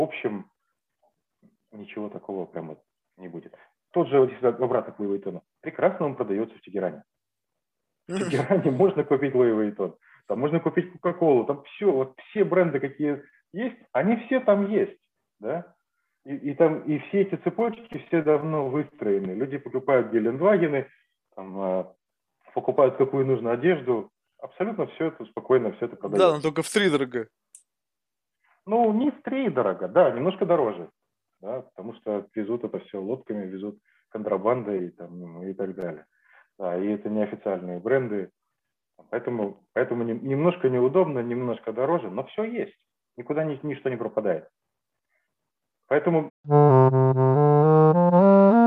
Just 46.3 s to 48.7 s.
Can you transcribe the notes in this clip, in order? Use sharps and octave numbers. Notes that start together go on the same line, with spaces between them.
D3
C3
C3
C3
D3
D#3
F3
F3
G3
A#3